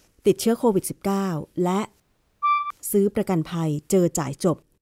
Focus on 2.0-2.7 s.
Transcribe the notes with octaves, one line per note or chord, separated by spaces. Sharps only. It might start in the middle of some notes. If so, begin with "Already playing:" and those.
D6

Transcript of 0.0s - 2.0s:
ติดเชื้อโควิด -19 และ